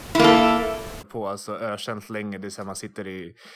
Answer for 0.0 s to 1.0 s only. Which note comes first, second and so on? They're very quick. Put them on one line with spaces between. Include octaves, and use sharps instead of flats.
E4 A#3 A4